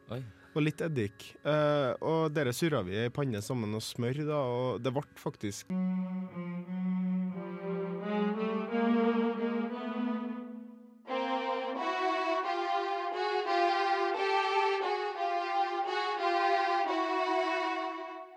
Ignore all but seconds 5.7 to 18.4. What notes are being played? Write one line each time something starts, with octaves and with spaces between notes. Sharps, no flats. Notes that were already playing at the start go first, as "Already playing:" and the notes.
Already playing: F#3
F3
F#3
F3 G3
F#3 G#3
G3 A3
G#3 A#3
G#3 A#3
A3 B3
A#3 C4
E4 F#4
F4 G4
F#4 G#4
F4 G4
G4 A4
F#4 G#4
F4 G4
F#4 G#4
F4 G4
E4 F#4